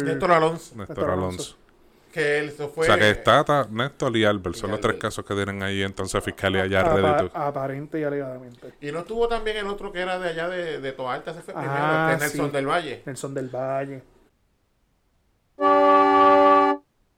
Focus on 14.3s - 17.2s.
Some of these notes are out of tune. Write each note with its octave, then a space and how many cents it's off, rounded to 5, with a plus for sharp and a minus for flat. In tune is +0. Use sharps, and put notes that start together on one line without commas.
D4 -35 G4 -10 D5 -30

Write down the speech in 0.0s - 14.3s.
Néstor Alonso. Néstor Néstor Alonso. Alonso. Que él se fue... o sea que está Tata, Néstor y Albert. Son Y los tres casos que tienen ahí entonces fiscalía ya apa- ready aparente y alegadamente. Y no estuvo también el otro que era de allá de, de Toalta, ese fue Ah, primero, Nelson sí. del Valle. Nelson del Valle.